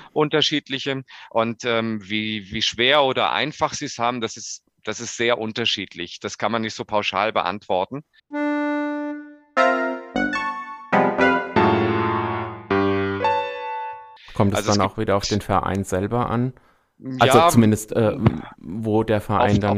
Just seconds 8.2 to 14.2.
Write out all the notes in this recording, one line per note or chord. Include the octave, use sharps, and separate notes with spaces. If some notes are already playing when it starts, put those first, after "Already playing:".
D4
C4 F4 A#4 E5 F5 A#5
G1 F#5
A5 C#6
C3 F3 G3 G#3 B3
F2 G3 B4 F5
F#2 A2 G#3 F4 F#4 A5
G2 G4
B4 C#5 A5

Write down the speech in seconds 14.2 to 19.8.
Kommt es also dann es auch wieder auf den Verein selber an? Also ja, zumindest, äh, wo der Verein auf, dann.